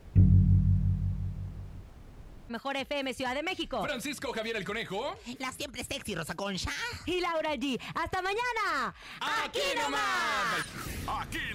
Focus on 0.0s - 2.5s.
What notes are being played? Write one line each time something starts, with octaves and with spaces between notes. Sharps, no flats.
G1 F#2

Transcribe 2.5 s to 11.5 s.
mejor FM Ciudad de México. Francisco Javier el Conejo. La siempre sexy Rosa Concha. Y Laura G. ¡Hasta mañana! ¡Aquí nomás! Aquí